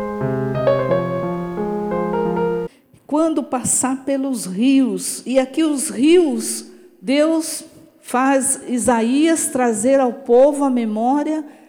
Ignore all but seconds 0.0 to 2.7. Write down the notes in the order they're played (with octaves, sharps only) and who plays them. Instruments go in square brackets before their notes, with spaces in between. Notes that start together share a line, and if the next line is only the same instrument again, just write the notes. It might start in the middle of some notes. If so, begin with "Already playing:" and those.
Already playing: [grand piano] G#3 C5
C3
C3 D#5
C#5
C5
F3 C#5
F3
G#3
F3 C5
A#4
F3
A#4